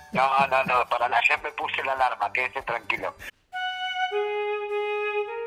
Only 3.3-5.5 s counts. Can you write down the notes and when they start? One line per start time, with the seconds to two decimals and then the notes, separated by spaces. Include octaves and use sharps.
3.53 F#5
4.11 G#4
4.69 G#4
5.27 A#4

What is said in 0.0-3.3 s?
no, no, no, para la ya me puse la alarma, quédese tranquilo.